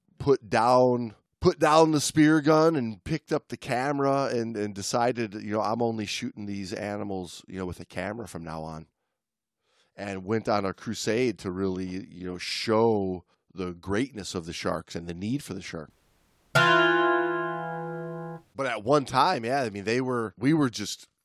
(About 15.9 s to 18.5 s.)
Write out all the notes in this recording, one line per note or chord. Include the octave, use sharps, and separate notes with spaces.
E3 F4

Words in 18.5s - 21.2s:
But at one time, yeah, I mean, they were, we were just,